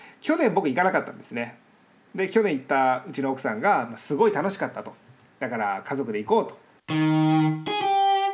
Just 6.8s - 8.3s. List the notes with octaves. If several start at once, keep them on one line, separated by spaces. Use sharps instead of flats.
D#3
G#4
G4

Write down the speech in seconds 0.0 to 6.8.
去年僕行かなかったんですね。で去年行ったうちの奥さんがすごい楽しかったとだから家族で行こ